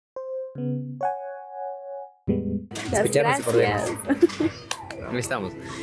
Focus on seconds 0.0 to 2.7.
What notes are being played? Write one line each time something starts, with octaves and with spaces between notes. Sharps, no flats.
C5
C#3 B3
C#5 F#5 G#5
E2 A2 G3 G#3 B3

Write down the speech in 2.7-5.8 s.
escucharnos y por vernos. Ahí estamos.